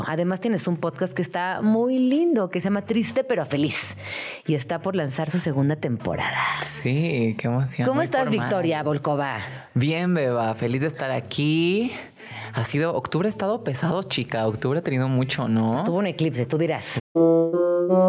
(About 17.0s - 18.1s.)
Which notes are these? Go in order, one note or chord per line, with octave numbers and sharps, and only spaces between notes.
E3
F3
F#3